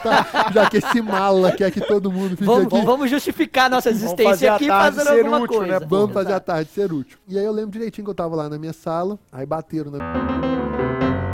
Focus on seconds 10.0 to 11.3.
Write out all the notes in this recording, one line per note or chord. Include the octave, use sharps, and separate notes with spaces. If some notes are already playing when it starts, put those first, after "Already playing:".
Already playing: E2
D2 C4
C4
E3
C4
D2 B3
B3
C3
F#1 C4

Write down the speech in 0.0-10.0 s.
tarde, já que esse mala quer que todo mundo fique Vamos, aqui. vamos justificar nossa fazer existência a aqui tarde fazendo ser alguma útil, coisa. né? Vamos fazer a tarde ser útil. E aí eu lembro direitinho que eu tava lá na minha sala, aí bateram na